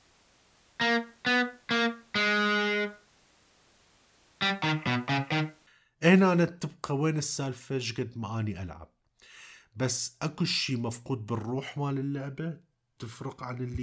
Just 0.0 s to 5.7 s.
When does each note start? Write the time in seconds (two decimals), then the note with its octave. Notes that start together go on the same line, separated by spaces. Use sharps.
0.81 A#3
1.26 B3
1.71 A#3
2.15 G#3
4.42 G3
4.63 D#3
4.87 B2
5.09 C#3
5.32 D#3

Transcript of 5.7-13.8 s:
هنا أنا تبقى وين السالفة؟ إيش قد ما أني ألعب. بس أكو شيء مفقود بالروح مال اللعبة تفرق عن اللي